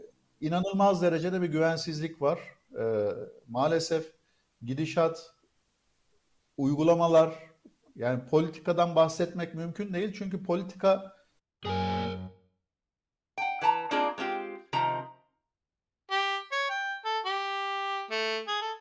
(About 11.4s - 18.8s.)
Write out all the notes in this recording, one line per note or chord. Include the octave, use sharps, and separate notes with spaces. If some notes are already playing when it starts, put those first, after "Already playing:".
F#2 A#2 G#4 A#4 G#5
F#5 G5
E3 B4 A5 A#5
A#3 C4 D4 D#4 F4 G#4
G#3 C4 F4 G4
C3 D#3 F3 C4 A#5
G4
C#5
G5
A4
G4
A3
G#4
A4